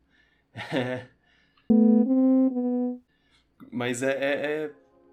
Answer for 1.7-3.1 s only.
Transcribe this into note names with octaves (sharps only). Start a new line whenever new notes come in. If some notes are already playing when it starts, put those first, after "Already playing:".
Already playing: A3 B3
C4
B3